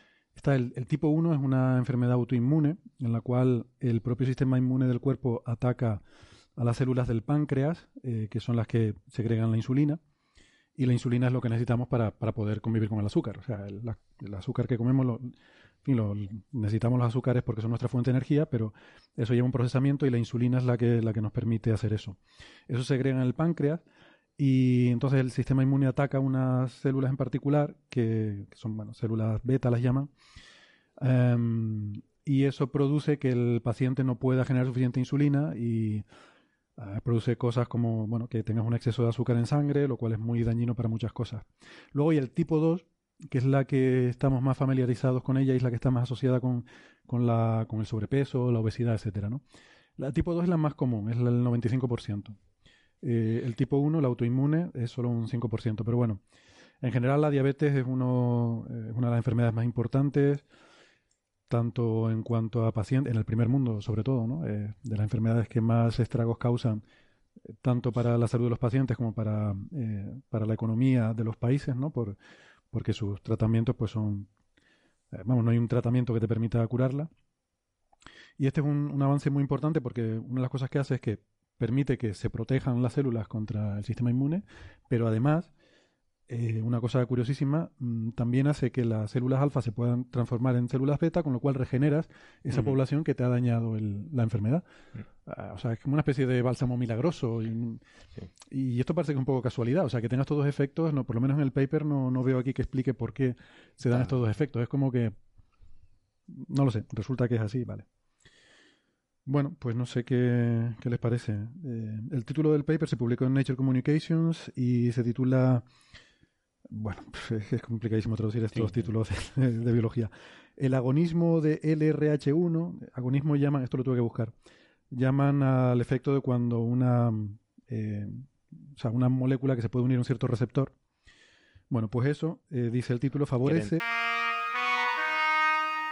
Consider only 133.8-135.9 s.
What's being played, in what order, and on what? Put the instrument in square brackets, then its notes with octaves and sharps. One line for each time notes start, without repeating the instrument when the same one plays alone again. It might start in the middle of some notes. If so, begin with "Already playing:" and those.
Already playing: [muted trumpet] A#3
[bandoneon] D#6
[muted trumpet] B3 [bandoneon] C#6
[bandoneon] C#6
A#5
A#5
[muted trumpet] D#4 [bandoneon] A#5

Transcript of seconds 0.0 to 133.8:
Está el, el tipo 1, es una enfermedad autoinmune, en la cual el propio sistema inmune del cuerpo ataca a las células del páncreas, eh, que son las que segregan la insulina, y la insulina es lo que necesitamos para, para poder convivir con el azúcar. O sea, el, el azúcar que comemos, lo, necesitamos los azúcares porque son nuestra fuente de energía, pero eso lleva un procesamiento y la insulina es la que, la que nos permite hacer eso. Eso se segrega en el páncreas y entonces el sistema inmune ataca unas células en particular, que, que son, bueno, células beta las llaman, Em, y eso produce que el paciente no pueda generar suficiente insulina y eh, produce cosas como, bueno, que tengas un exceso de azúcar en sangre, lo cual es muy dañino para muchas cosas. Luego hay el tipo 2, que es la que estamos más familiarizados con ella y es la que está más asociada con, con, la, con el sobrepeso, la obesidad, etcétera, ¿no? La tipo 2 es la más común, es la del 95%. Eh, el tipo 1, el autoinmune, es solo un 5%. Pero bueno, en general la diabetes es, uno, eh, es una de las enfermedades más importantes, tanto en cuanto a pacientes, en el primer mundo sobre todo, ¿no? Eh, de las enfermedades que más estragos causan, eh, tanto para la salud de los pacientes como para, eh, para la economía de los países, ¿no? Por, porque sus tratamientos pues son, vamos, no hay un tratamiento que te permita curarla. Y este es un, un avance muy importante porque una de las cosas que hace es que permite que se protejan las células contra el sistema inmune, pero además, eh, una cosa curiosísima, mm, también hace que las células alfa se puedan transformar en células beta, con lo cual regeneras esa Ujú. población que te ha dañado el- la enfermedad. Ah, o sea, es como una especie de bálsamo milagroso. Y, y esto parece que es un poco casualidad. O sea, que tengas estos dos efectos, no, por lo menos en el paper no, no veo aquí que explique por qué se dan estos dos efectos. Es como que, no lo sé, resulta que es así, vale. Bueno, pues no sé qué, qué les parece. Eh, el título del paper se publicó en Nature Communications y se titula. Bueno, es es complicadísimo traducir estos títulos de, de biología. El agonismo de LRH1, agonismo llaman, esto lo tuve que buscar, llaman al efecto de cuando una, eh, o sea, una molécula que se puede unir a un cierto receptor. Bueno, pues eso, eh, dice el título, favorece.